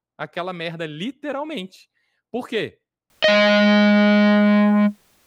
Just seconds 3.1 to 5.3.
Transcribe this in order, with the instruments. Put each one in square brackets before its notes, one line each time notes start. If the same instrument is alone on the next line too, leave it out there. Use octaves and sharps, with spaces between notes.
[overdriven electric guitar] G#3 D#5